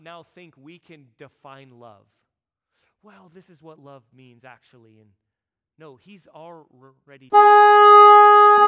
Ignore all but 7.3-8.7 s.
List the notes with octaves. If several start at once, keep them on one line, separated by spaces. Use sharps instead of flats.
G#4